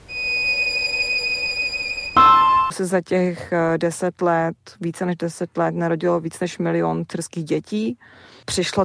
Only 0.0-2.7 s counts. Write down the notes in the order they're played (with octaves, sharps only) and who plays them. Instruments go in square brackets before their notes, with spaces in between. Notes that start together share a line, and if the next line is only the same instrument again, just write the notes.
[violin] D#7
[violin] A5 [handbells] C6 [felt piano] E6